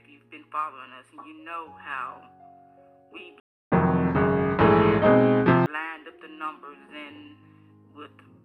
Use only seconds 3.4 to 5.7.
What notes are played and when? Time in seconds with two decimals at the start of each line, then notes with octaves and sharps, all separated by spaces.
3.72 F1 F2 C3 D#3 F#3
4.15 G#1 F#2 C#3
4.59 A#1 G#2 E3 A3
5.02 B2 G#3 C4 D#4
5.46 C3 F3